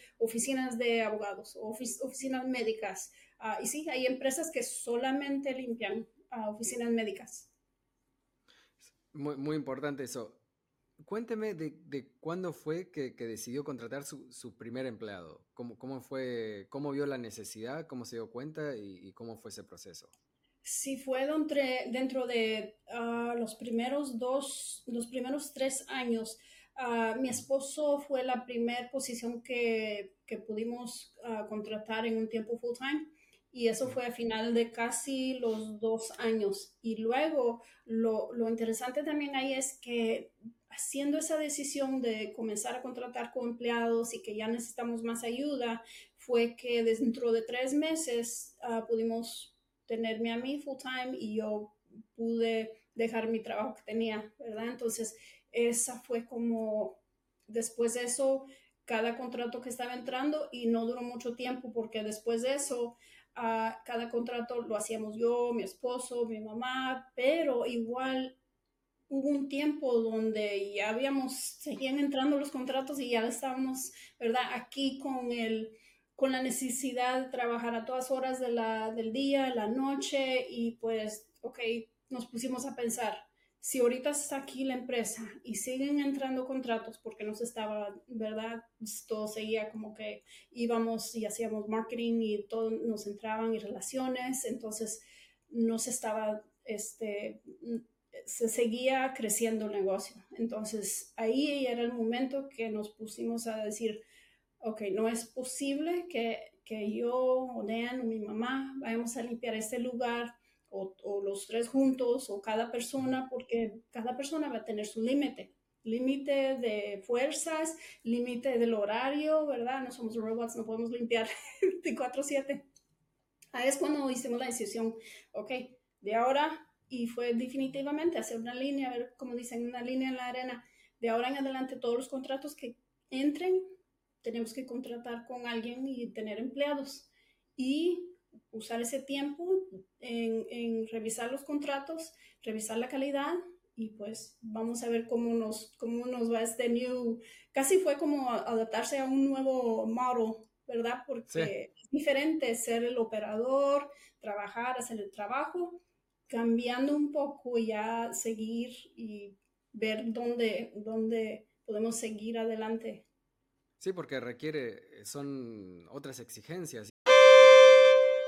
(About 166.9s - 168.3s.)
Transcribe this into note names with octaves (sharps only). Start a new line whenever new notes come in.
C5 D5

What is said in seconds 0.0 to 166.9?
oficinas de abogados o oficinas médicas. Ah, y sí, hay empresas que solamente limpian uh, oficinas médicas. Muy, muy importante eso. Cuénteme de, cuándo fue que, decidió contratar su, primer empleado. ¿Cómo, ¿Cómo, fue, cómo vio la necesidad, cómo se dio cuenta y, cómo fue ese proceso? Sí, fue dentro, de ah, los primeros dos, los primeros tres años. Ah, mi esposo fue la primera posición que, pudimos ah, contratar en un tiempo full time y eso fue a final de casi los dos años. Y luego lo, lo interesante también ahí es que haciendo esa decisión de comenzar a contratar con empleados y que ya necesitamos más ayuda, fue que dentro de tres meses uh, pudimos tenerme a mí full time y yo pude dejar mi trabajo que tenía, ¿verdad? Entonces, esa fue como, después de eso, cada contrato que estaba entrando y no duró mucho tiempo porque después de eso, uh, cada contrato lo hacíamos yo, mi esposo, mi mamá, pero igual hubo un tiempo donde ya habíamos, seguían entrando los contratos y ya estábamos, ¿verdad? Aquí con el con la necesidad de trabajar a todas horas de la, del día, la noche y pues, ok, nos pusimos a pensar, si ahorita está aquí la empresa y siguen entrando contratos porque nos estaba, ¿verdad? Todo seguía como que íbamos y hacíamos marketing y todo nos entraban y relaciones, entonces no se estaba, este, se seguía creciendo el negocio. Entonces ahí era el momento que nos pusimos a decir, ok, no es posible que, que yo o Dan o mi mamá vayamos a limpiar este lugar o, los tres juntos o cada persona, porque cada persona va a tener su límite. Límite de fuerzas, límite del horario, ¿verdad? No somos robots, no podemos limpiar 24/7. Ahí es cuando hicimos la decisión, ok, de ahora, y fue definitivamente hacer una línea, a ver, como dicen, una línea en la arena, de ahora en adelante todos los contratos que entren, tenemos que contratar con alguien y tener empleados. Y usar ese tiempo en, revisar los contratos, revisar la calidad y pues vamos a ver cómo nos, cómo nos va este new, casi fue como adaptarse a un nuevo modelo, ¿verdad? Porque es diferente ser el operador, trabajar, hacer el trabajo, cambiando un poco y ya seguir y ver dónde, dónde podemos seguir adelante. Sí, porque requiere, eh, son otras exigencias.